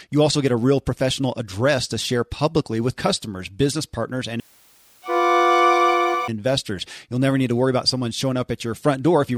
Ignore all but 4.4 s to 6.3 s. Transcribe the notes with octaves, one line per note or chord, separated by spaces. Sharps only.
F4 B4 F#5 D6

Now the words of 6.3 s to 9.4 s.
investors. You'll never need to worry about someone showing up at your front door if you